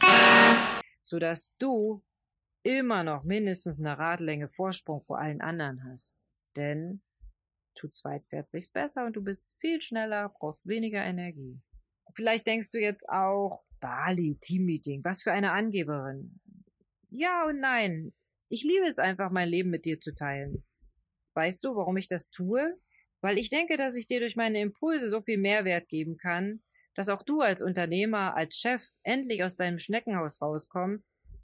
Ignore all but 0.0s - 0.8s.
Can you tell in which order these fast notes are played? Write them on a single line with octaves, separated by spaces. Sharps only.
F#4 G3 A#3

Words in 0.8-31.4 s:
so dass du immer noch mindestens eine Radlänge Vorsprung vor allen anderen hast. Denn zu zweit fährt sich's besser und du bist viel schneller, brauchst weniger Energie. Vielleicht denkst du jetzt auch, Bali, Teammeeting, was für eine Angeberin. Ja und nein. Ich liebe es einfach, mein Leben mit dir zu teilen. Weißt du, warum ich das tue? Weil ich denke, dass ich dir durch meine Impulse so viel Mehrwert geben kann, dass auch du als Unternehmer, als Chef endlich aus deinem Schneckenhaus rauskommst